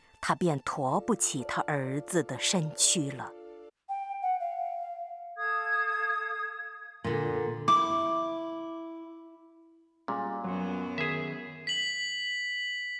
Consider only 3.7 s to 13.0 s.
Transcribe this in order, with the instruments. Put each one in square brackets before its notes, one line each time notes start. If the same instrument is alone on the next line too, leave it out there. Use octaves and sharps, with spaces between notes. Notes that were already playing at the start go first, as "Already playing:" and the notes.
[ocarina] G5
F#5
F5
[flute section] A4 F5 D#6 G#6
[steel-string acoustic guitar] A#2 D3
[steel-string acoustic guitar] E4 [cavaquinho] D6
[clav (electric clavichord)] A#2 [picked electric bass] G3 G#3 C#4
[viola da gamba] F#2 B3 [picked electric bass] F#3
[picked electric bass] D#3 [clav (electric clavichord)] G#4 E5
[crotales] B6 F#7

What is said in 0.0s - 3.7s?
他便驮不起他儿子的身躯了。